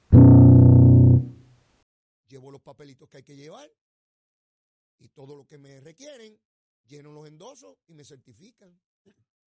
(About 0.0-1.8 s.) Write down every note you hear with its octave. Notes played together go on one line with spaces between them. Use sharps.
F#2 B2 B3 C#4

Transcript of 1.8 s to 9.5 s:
llevo los papelitos que hay que llevar y todo lo que me requieren, lleno los endosos y me certifican.